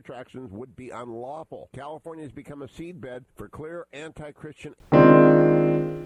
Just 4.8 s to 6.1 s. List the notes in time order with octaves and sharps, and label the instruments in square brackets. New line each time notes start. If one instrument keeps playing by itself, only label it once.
[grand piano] D#3 G#3 C4 D4 F4